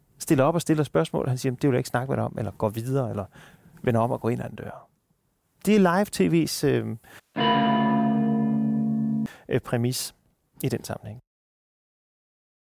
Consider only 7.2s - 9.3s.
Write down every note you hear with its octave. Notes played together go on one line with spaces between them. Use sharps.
D2 C#3 F4 A#4 B5